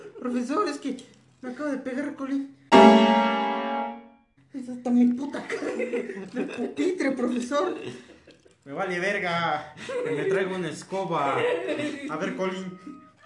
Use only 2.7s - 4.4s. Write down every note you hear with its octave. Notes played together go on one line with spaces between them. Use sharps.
G3 A3 A#3 C#4 A#5